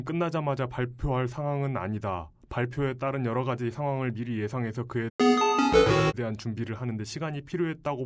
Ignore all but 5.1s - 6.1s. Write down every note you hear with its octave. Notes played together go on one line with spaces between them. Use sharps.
B3 G#4
A5 D#6
C#4
A#1 A4 B4
A2 D#3 F#4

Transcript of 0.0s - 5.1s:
끝나자마자 발표할 상황은 아니다. 발표에 따른 여러 가지 상황을 미리 예상해서 그에